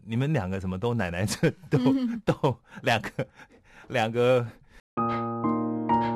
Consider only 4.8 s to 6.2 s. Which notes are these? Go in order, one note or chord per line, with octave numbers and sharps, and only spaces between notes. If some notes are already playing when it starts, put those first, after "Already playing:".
A#2 D#6
A#3 D#4 C6
A#2 A#5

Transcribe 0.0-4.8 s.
你们两个什么都奶奶这都、嗯 都两个两个